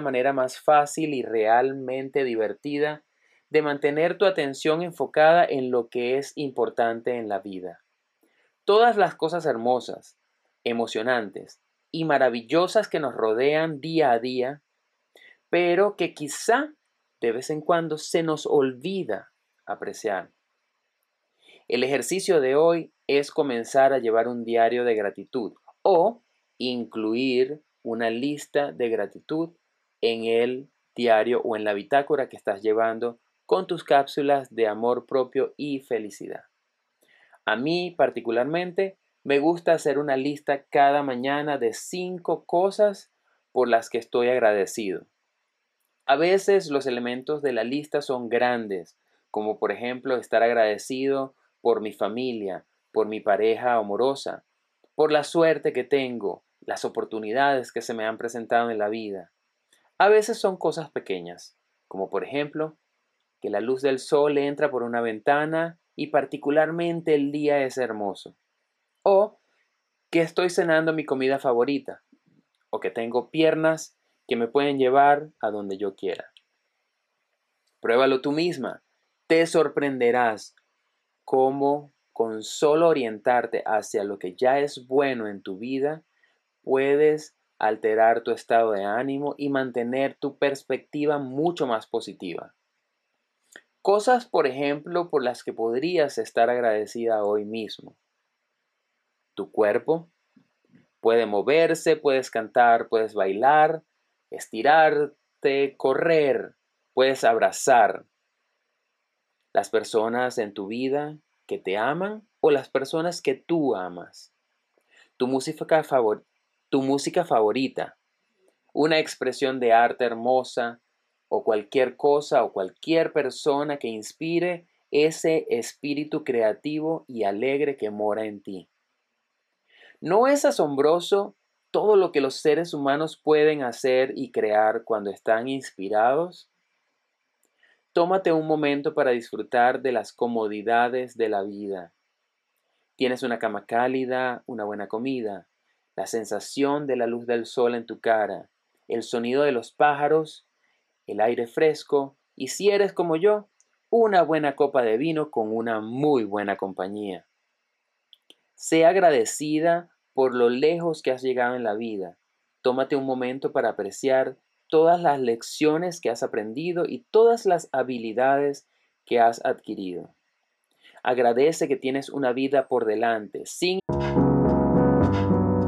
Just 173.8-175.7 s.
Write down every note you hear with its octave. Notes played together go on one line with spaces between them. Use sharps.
C#2
C#3 F#3 B3
C#2
C#3 F#3 B3
G2
F#3 B3